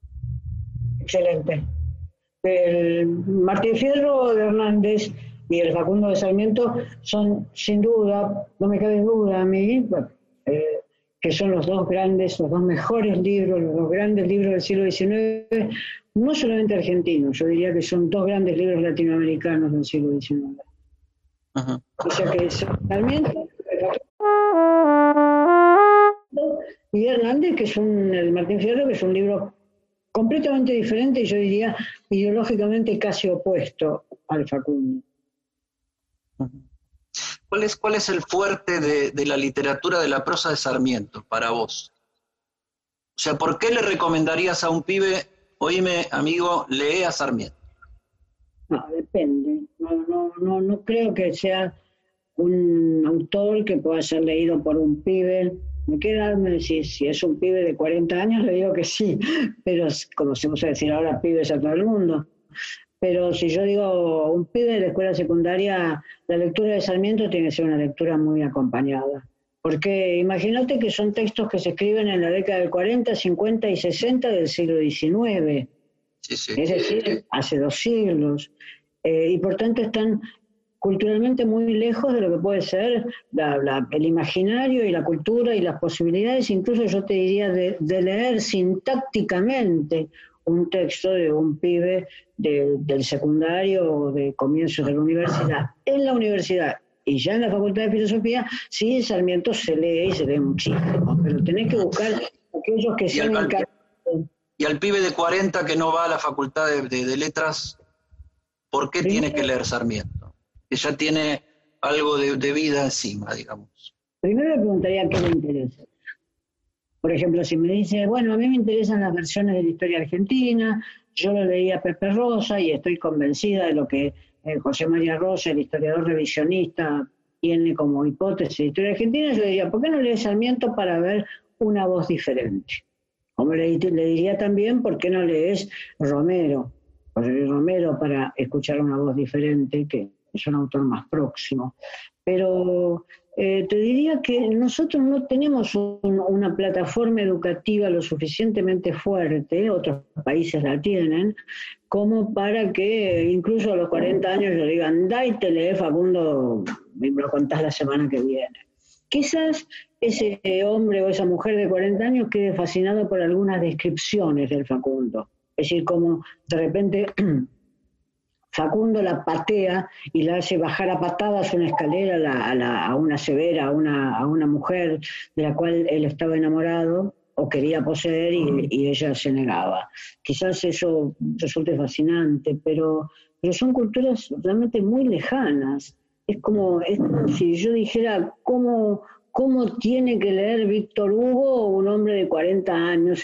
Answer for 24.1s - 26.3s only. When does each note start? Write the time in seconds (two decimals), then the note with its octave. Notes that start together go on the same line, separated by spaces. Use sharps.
24.23 G#4
24.53 E4
24.85 D4
25.15 D4
25.46 F4
25.76 G#4